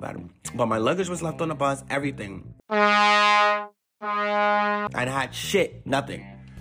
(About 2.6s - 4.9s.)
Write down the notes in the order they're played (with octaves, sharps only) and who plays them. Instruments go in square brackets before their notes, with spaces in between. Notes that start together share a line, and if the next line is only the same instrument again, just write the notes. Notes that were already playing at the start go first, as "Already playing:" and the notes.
[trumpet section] G#3
G#3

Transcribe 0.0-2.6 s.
battery. But my luggage was left on the bus, everything.